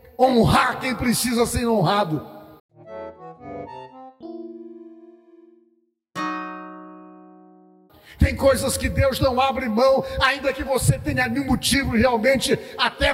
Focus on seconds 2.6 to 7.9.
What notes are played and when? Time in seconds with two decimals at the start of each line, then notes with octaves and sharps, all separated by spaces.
2.72 A#2 D#3
2.86 E2 F#3 A3 E5
3.17 E3 F#4
3.37 D2 G2 C#3 B3
3.67 C3 A5 A#5
3.91 C4
4.21 A#3 E4 F4
6.16 F#3 D#4 D#5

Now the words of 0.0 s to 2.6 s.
honrar quem precisa ser honrado